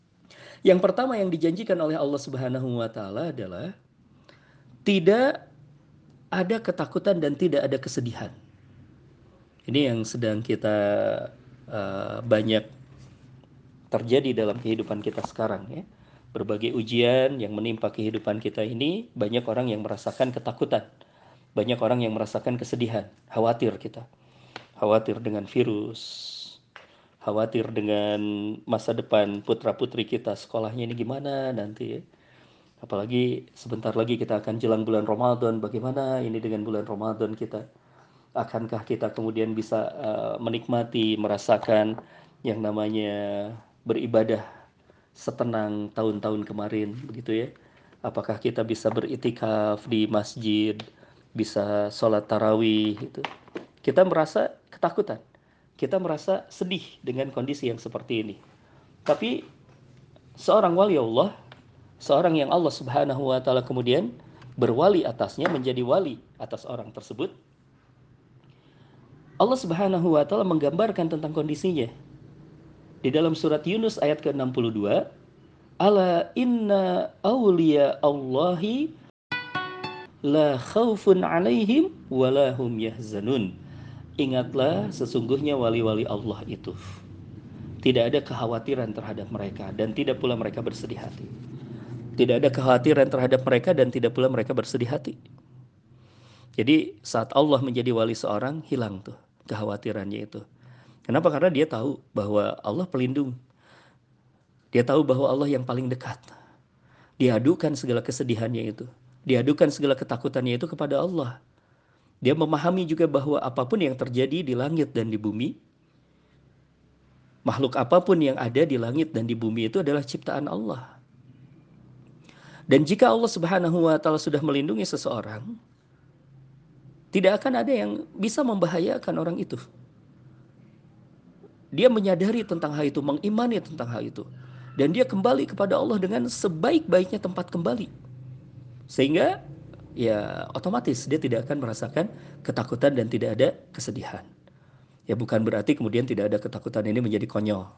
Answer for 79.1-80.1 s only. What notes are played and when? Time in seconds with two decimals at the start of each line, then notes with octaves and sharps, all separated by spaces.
79.32 B4
79.55 F#4
79.84 A5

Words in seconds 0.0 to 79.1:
Yang pertama yang dijanjikan oleh Allah Subhanahu wa taala adalah tidak ada ketakutan dan tidak ada kesedihan. Ini yang sedang kita uh, banyak terjadi dalam kehidupan kita sekarang ya. Berbagai ujian yang menimpa kehidupan kita ini banyak orang yang merasakan ketakutan. Banyak orang yang merasakan kesedihan, khawatir kita. Khawatir dengan virus, khawatir dengan masa depan putra-putri kita sekolahnya ini gimana nanti ya Apalagi sebentar lagi kita akan jelang bulan Ramadan. Bagaimana ini dengan bulan Ramadan kita? Akankah kita kemudian bisa uh, menikmati, merasakan yang namanya beribadah setenang tahun-tahun kemarin, begitu ya? Apakah kita bisa beritikaf di masjid, bisa sholat tarawih, itu? Kita merasa ketakutan, kita merasa sedih dengan kondisi yang seperti ini. Tapi seorang wali Allah seorang yang Allah Subhanahu wa taala kemudian berwali atasnya menjadi wali atas orang tersebut Allah Subhanahu wa taala menggambarkan tentang kondisinya. Di dalam surat Yunus ayat ke-62 ala inna awliya Allahi